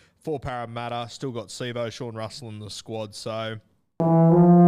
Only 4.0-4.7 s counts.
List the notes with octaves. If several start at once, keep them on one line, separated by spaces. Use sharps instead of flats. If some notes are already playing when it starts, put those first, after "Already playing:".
Already playing: E3
F3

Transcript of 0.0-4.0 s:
for Parramatta. Still got Sevo, Sean Russell in the squad, so